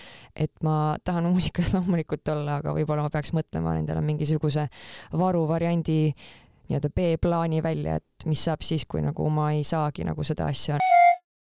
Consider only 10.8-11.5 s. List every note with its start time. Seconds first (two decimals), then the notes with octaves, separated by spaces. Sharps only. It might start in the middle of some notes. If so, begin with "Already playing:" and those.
Already playing: F#5
10.90 F5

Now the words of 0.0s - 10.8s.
et ma tahan muusikas loomulikult olla, aga võib-olla ma peaks mõtlema endale mingisuguse varuvariandi nii-öelda B-plaani välja, et mis saab siis, kui nagu ma ei saagi nagu seda asja